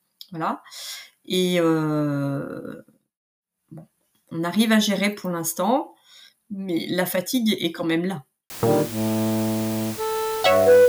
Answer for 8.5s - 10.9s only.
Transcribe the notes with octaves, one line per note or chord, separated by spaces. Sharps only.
A#2 D3 D#3 G3
A2
A4
G2 C#5 E5 F#5
B4